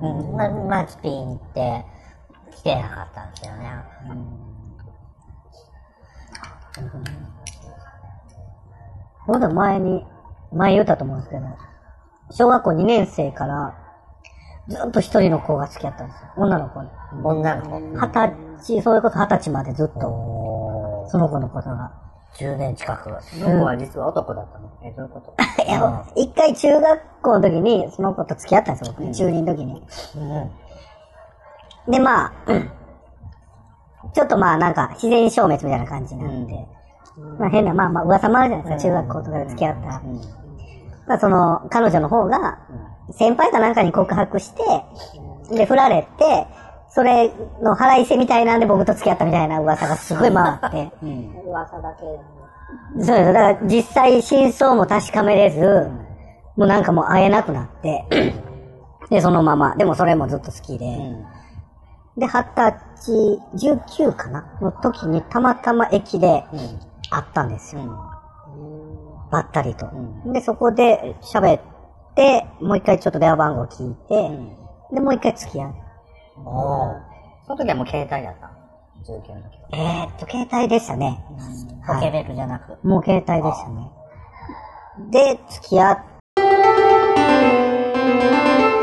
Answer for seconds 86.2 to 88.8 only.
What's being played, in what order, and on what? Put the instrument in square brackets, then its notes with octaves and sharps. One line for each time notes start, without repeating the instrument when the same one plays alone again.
[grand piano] G4
G4
A4
G4
A4
G4
D4
C4
B3
C4
B3
C4
D4
C4
A4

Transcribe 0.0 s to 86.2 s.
うん、ま、まずピンって、来てなかったんですよね。僕でも前に、前言ったと思うんですけど、小学校2年生から、ずっと一人の子が好きだったんですよ。女の子に。女の子。二十歳、それこそ二十歳までずっと、その子のことが。10年近く。その子は実は男だったの。え、どういうこと？いや、一回中学校の時に、その子と付き合ったんですよ、僕。ね、中二の時に。で、まあ、ちょっとまあなんか、自然消滅みたいな感じになって、まあ変な、まあまあ噂もあるじゃないですか、中学校とかで付き合った。まあその、彼女の方が、先輩かなんかに告白して、で、振られて、それの腹いせみたいなんで僕と付き合ったみたいな噂がすごい回って。噂だけ。そうです。だから実際真相も確かめれず、もうなんかもう会えなくなって、で、そのまま、でもそれもずっと好きで、で、二十歳、19かなの時にたまたま駅で 会ったんですよ。ばったりと。で、そこで喋って、もう一回ちょっと電話番号聞いて、で、もう一回付き合う。その時はもう携帯だった。19の時は。えー、っと、携帯でしたね。ポケベルじゃなく。もう携帯でしたね。で、付き合っ